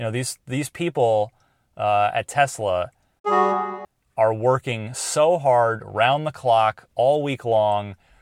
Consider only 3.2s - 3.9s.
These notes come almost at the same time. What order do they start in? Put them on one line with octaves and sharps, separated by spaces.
G#4 G3 F#4